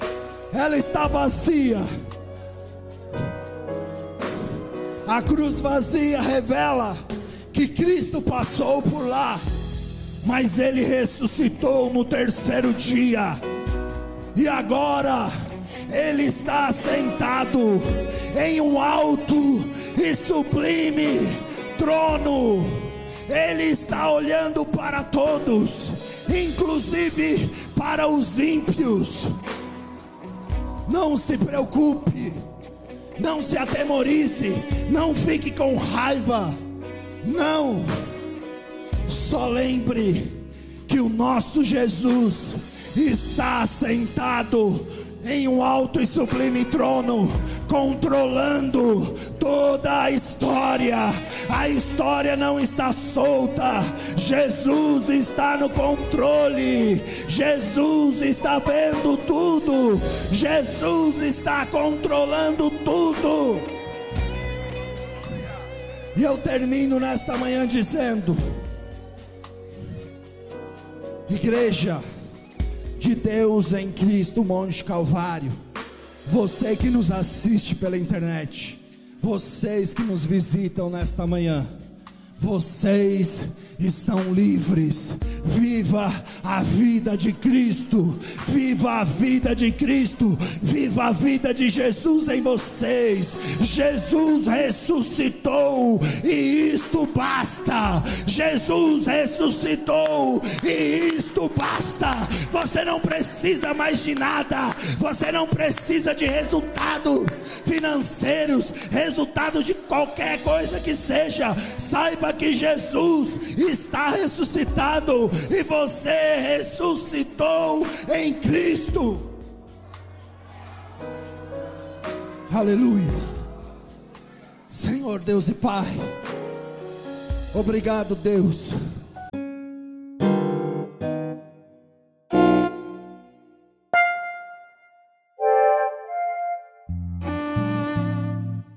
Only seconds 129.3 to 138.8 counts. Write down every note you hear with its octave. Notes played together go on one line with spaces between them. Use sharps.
C#4
D3 D#3 G3 F4 A4 B4
D#3 B3
B1 F4
F5
A4 C5 D5 G5
F5
F2
D4
A#2 F#3 G#3
A2 F3 C4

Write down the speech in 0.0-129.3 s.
ela está vazia. A cruz vazia revela que Cristo passou por lá mas ele ressuscitou no terceiro dia, e agora ele está sentado em um alto e sublime trono, ele está olhando para todos, inclusive para os ímpios. Não se preocupe, não se atemorize, não fique com raiva, não só lembre que o nosso Jesus está sentado em um alto e sublime trono, controlando toda a história. A história não está solta, Jesus está no controle, Jesus está vendo tudo, Jesus está controlando tudo. E eu termino nesta manhã dizendo: Igreja de Deus em Cristo, Monte Calvário, você que nos assiste pela internet, vocês que nos visitam nesta manhã, vocês estão livres Viva a vida de Cristo, viva a vida de Cristo, viva a vida de Jesus em vocês. Jesus ressuscitou e isto basta. Jesus ressuscitou e isto basta. Você não precisa mais de nada, você não precisa de resultado financeiros, resultado de qualquer coisa que seja. Saiba que Jesus está ressuscitado e você ressuscitou em Cristo. Aleluia. Senhor Deus e Pai, obrigado, Deus,